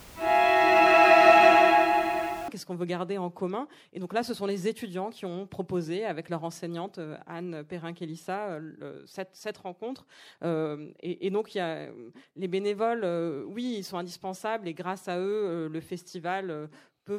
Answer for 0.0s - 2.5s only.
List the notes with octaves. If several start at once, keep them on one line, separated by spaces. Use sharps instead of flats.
E4 F#4 E5 F5 G#5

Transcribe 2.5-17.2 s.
qu'est-ce qu'on veut garder en commun. Et donc là, ce sont les étudiants qui ont proposé avec leur enseignante euh, Anne Perrin-Kélissa euh, cette, rencontre. Et, donc y a les bénévoles, oui, ils sont indispensables et grâce à eux, le festival peut